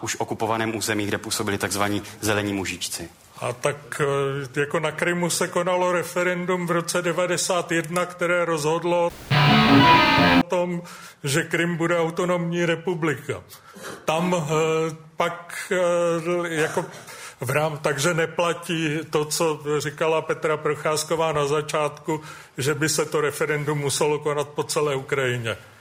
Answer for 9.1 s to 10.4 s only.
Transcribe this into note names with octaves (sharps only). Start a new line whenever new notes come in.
D3 B3
A3 F#5
A#2 C#3
F4 B4
D4 D#4
F2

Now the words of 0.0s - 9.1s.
už okupovaném území, kde působili takzvaní zelení mužičci? A tak eh, jako na Krymu se konalo referendum v roce 91, které rozhodlo o